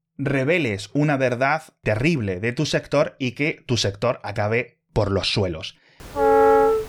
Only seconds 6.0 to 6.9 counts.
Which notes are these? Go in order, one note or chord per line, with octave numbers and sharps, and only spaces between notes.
C#4 A4